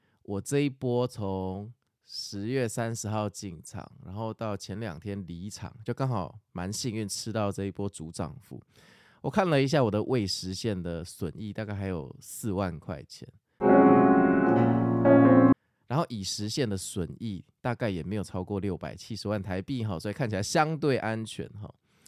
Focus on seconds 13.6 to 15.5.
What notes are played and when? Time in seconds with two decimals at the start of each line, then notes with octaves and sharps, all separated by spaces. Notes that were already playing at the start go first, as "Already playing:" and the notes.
Already playing: C3 F3 F#3 G#3 C4 F#4 G#4
13.69 C#4
13.84 C3 F3
14.44 A#2 F3
15.05 A#2 F3 C#4
15.25 C4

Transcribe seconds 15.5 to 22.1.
然后已实现的损益大概也没有超过六百七十万台币哈，所以看起来相对安全哈。